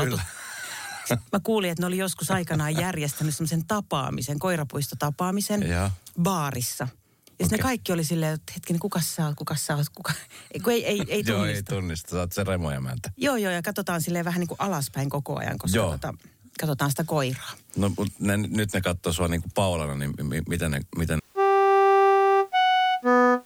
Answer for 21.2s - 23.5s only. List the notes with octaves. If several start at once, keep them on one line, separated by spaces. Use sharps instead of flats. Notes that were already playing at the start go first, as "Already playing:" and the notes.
G4
F#5
B3